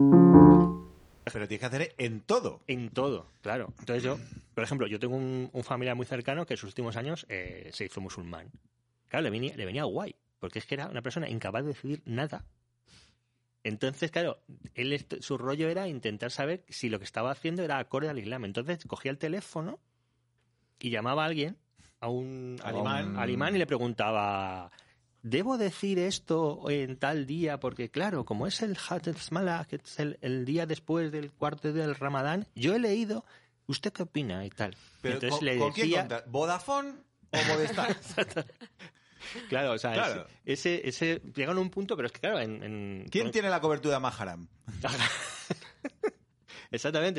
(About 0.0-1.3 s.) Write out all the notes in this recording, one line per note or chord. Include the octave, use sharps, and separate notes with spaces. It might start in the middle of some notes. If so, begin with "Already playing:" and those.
Already playing: C#3
F3
D2